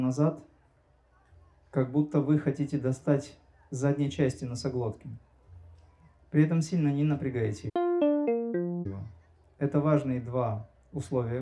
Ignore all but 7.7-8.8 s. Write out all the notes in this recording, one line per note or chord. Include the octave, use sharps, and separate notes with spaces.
F4
D4
A#3
F3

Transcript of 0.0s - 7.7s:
назад, как будто вы хотите достать задней части носоглотки. При этом сильно не напрягайте